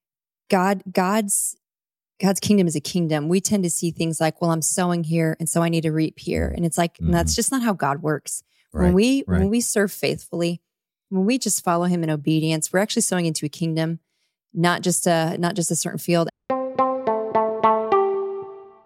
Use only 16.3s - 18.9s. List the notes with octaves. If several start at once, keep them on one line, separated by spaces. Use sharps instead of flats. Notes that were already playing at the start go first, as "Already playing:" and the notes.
C4
C4
A3
A3
A3
G4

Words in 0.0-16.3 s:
God God's God's kingdom is a kingdom. We tend to see things like, well, I'm sowing here and so I need to reap here. And it's like that's mm-hmm. just not how God works. Right. When we when we serve faithfully, when we just follow him in obedience, we're actually sowing into a kingdom, not just a not just a certain field.